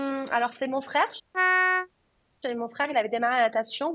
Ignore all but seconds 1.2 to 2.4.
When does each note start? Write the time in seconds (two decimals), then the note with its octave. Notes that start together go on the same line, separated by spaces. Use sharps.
1.37 F#4